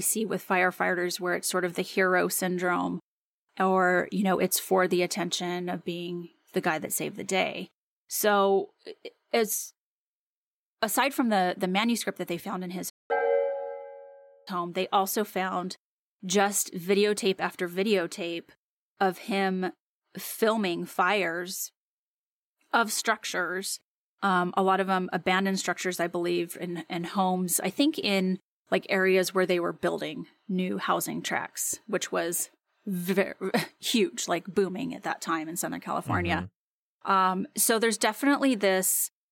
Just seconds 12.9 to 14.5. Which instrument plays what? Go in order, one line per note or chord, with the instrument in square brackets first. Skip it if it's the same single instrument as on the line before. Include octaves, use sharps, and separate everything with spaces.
[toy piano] A#4 C#5 F#5 G#5